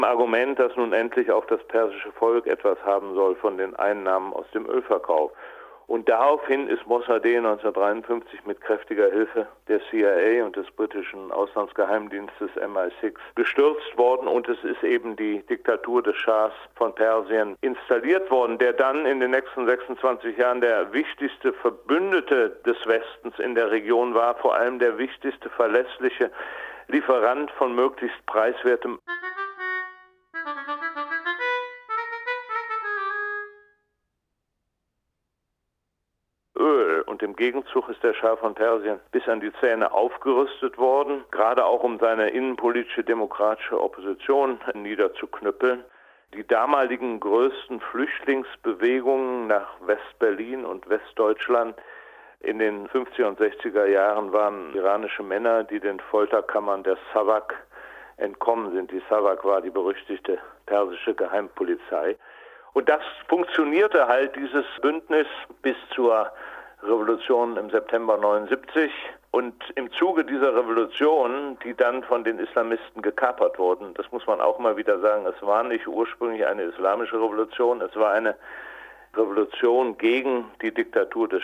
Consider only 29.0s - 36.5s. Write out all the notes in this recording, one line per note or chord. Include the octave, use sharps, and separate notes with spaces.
F4
F#4
G4
F#4
E4
D4
C#4
D4
E4
D4
E4
F4
B4
A4
A#4
A#4
B4
A4
A#4
A4
G#4
G4
G#4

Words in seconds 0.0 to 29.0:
Argument, dass nun endlich auch das persische Volk etwas haben soll von den Einnahmen aus dem Ölverkauf. Und daraufhin ist Mossadegh 1953 mit kräftiger Hilfe der CIA und des britischen Auslandsgeheimdienstes MI6 gestürzt worden. Und es ist eben die Diktatur des Schahs von Persien installiert worden, der dann in den nächsten 26 Jahren der wichtigste Verbündete des Westens in der Region war, vor allem der wichtigste verlässliche Lieferant von möglichst preiswertem